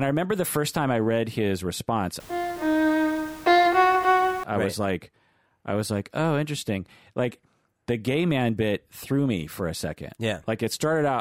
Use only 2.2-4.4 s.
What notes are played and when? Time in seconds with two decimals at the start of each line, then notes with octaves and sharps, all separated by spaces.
2.30 F4
2.59 D#4
3.46 F4
3.75 F#4
4.04 F#4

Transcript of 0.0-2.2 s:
I remember the first time I read his response,